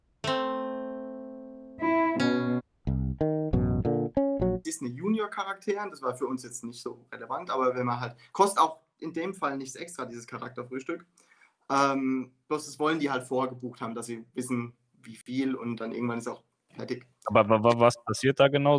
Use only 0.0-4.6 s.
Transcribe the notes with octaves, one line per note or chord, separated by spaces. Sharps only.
A3 C4
E4
B2 C#4
C2
D#3
A1 F#2 B2
A#2 D3
C#4
A#1 F#3